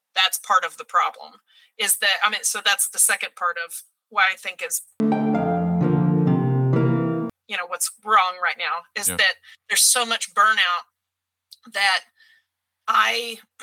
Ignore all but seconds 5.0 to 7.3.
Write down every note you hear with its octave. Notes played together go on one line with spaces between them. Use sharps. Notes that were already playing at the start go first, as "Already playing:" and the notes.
Already playing: D3 A3
G5
F2 F5
D3 F3 A#3
C3
E3 A#3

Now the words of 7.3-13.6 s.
you know what's wrong right now is yeah. that there's so much burnout that I